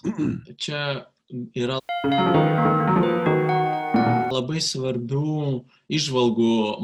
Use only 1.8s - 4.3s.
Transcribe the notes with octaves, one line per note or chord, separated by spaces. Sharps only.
F5
C#3
F5
F#3
F3
D#3 B4
A#3
D#3
A#3
F#3
F3
B4
D#3 F#4
F#5
F#5
A#2 F#5
B2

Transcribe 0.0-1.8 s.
Čia yra